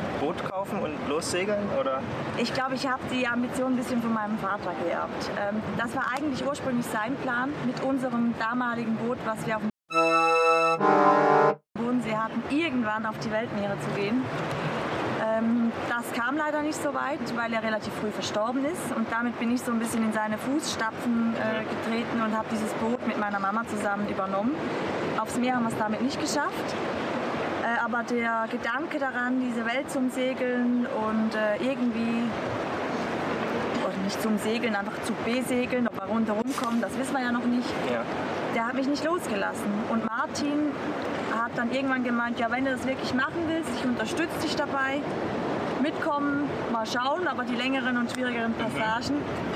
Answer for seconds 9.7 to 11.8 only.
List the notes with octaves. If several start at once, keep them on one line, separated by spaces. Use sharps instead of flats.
E3 E6
D3 D#3 G3 G#3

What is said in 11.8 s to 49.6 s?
Bodensee hatten, irgendwann auf die Weltmeere zu gehen. Ähm, das kam leider nicht so weit, weil er relativ früh verstorben ist. Und damit bin ich so ein bisschen in seine Fußstapfen äh, getreten und habe dieses Boot mit meiner Mama zusammen übernommen. Aufs Meer haben wir es damit nicht geschafft. Äh, aber der Gedanke daran, diese Welt zum Segeln und äh, irgendwie oder nicht zum Segeln, einfach zu besegeln, ob wir rundherum kommen, das wissen wir ja noch nicht. Ja. Der hat mich nicht losgelassen. Und Martin hat dann irgendwann gemeint, ja, wenn du das wirklich machen willst, ich unterstütze dich dabei, mitkommen, mal schauen, aber die längeren und schwierigeren Passagen,